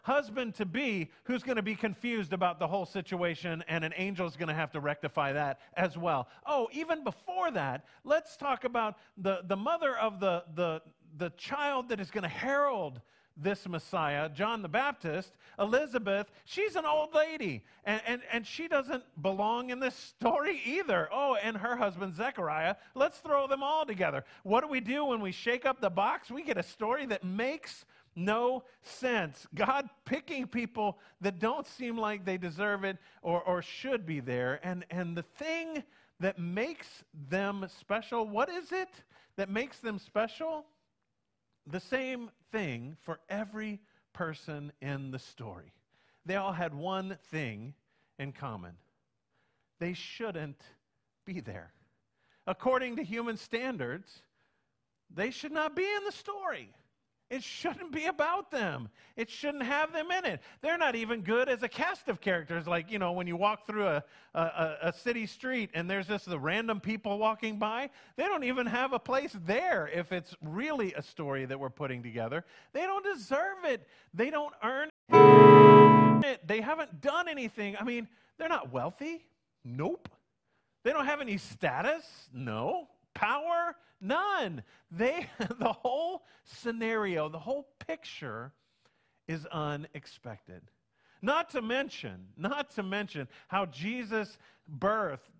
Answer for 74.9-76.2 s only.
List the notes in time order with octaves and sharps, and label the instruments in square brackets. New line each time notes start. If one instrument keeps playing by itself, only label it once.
[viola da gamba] B2 D3 A3 [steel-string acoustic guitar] C4 A4 F#5 [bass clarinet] E4 [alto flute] G#4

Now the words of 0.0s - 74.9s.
husband to be who's going to be confused about the whole situation, and an angel's going to have to rectify that as well. Oh, even before that, let's talk about the, the mother of the, the, the child that is going to herald this Messiah, John the Baptist, Elizabeth, she's an old lady, and, and, and she doesn't belong in this story either. Oh, and her husband, Zechariah. Let's throw them all together. What do we do when we shake up the box? We get a story that makes no sense. God picking people that don't seem like they deserve it or, or should be there. And, and the thing that makes them special, what is it that makes them special? the same thing for every person in the story. They all had one thing in common they shouldn't be there. according to human standards, they should not be in the story. It shouldn't be about them. It shouldn't have them in it. They're not even good as a cast of characters. Like, you know, when you walk through a, a, a, city street and there's just the random people walking by, they don't even have a place there if it's really a story that we're putting together. They don't deserve it. They don't earn